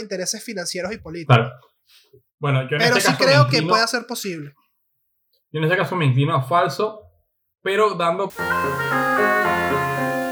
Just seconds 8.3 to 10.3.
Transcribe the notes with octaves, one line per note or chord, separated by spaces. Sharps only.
F2 A#4
C5
C#3
A#4
C4 G#4
G#3 F#4
F2 F4
C#3 F4
C4